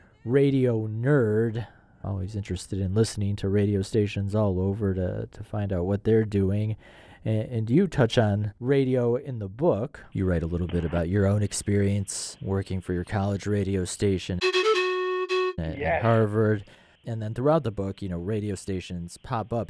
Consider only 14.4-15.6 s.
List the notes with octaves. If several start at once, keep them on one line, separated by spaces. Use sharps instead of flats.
F#4
F#4
A4
F#4
F#4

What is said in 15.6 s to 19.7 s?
at, yes. at Harvard. And then throughout the book, you know, radio stations pop up.